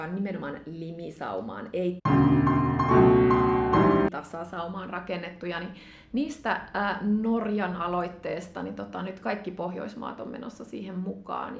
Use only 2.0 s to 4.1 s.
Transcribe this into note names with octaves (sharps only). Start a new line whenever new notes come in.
E1 D2 C#3 C6
C6
C6
C#2 B2 F#3 A3 C#6
C6
A#1 G#2 E3 G3 C6